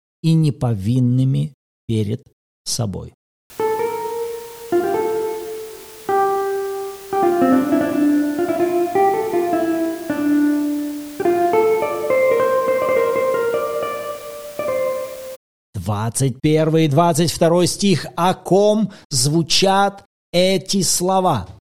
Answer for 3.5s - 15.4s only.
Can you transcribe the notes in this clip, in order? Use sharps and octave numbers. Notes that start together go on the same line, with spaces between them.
A4
A#4
F4
G4
A4
G4
G4
F4
C4
D4
E4
D4
F4
E4
F4
G4
A4
F4
E4
D4
G4
F4
A4
D5
C5
A#4
C5
C5
D5
C5
A#4
C5
A#4
D5
D5
D5
C5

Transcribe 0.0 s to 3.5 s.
и неповинными перед собой.